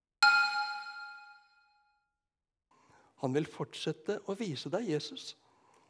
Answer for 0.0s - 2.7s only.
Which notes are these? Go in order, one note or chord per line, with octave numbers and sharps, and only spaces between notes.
G#5 F6